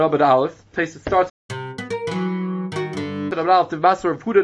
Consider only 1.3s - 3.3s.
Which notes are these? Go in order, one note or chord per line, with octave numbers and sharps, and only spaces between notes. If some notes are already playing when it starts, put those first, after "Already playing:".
C3
B3
A#4
E3 F#3
D#3 F#4
G2 D3